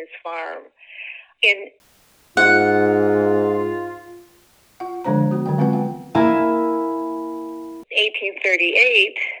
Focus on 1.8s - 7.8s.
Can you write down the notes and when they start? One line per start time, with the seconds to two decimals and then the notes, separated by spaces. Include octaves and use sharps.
2.37 G#2 F4 F#5
4.80 F4 F#5
5.04 D3 F3 G#3 D4 C5 A#5
5.31 B3 F#4
5.46 D3 D#3 F#3 G5
5.58 G#3 C4 F4 B4 F#5
5.73 G5
6.15 A#3 E4 E5 G#5